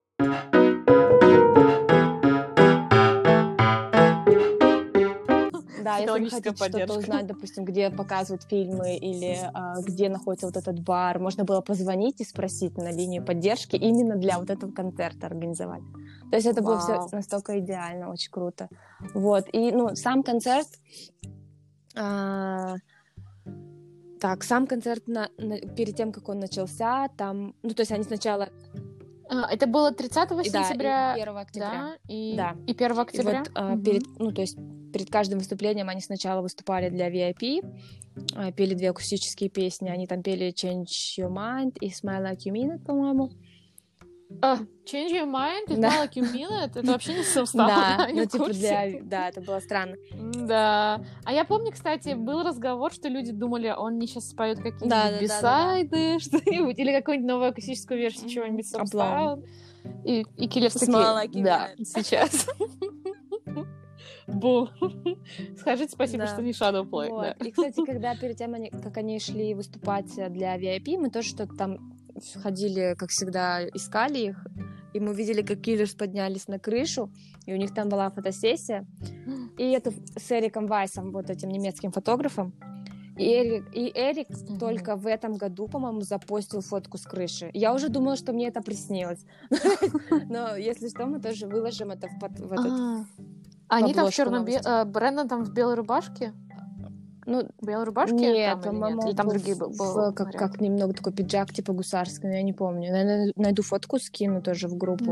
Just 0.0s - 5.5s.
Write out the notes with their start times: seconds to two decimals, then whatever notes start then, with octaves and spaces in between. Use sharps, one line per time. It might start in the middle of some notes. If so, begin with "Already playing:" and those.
0.19 C#3
0.53 F#3 B3 D#4
0.88 C#3 B4
1.10 B4
1.21 F#3 B3 D#4
1.32 A#4
1.55 C#3 A4
1.89 E3 G3 B3
2.23 C#3
2.57 E3 G3 B3
2.91 A2 G4
3.25 E3 A3
3.59 A2
3.93 E3 A3
4.27 G3 G#4
4.61 C4 D#4 G4
4.95 G3
5.29 C4 D#4 G4